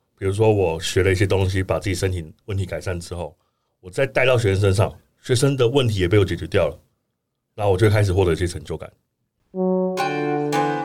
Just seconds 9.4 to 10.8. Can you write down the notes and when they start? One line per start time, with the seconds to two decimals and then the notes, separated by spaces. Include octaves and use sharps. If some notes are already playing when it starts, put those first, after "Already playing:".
9.56 F#3
9.97 D3 F4 F#4 G5
10.53 E3 B3 C5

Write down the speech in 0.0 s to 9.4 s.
比如说我学了一些东西，把自己身体问题改善之后，我再带到学生身上，学生的问题也被我解决掉了，然后我就开始获得一些成就感。